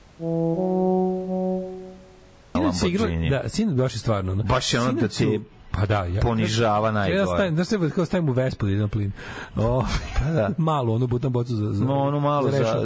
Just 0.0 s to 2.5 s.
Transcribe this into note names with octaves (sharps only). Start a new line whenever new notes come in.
E3
F#3
F#3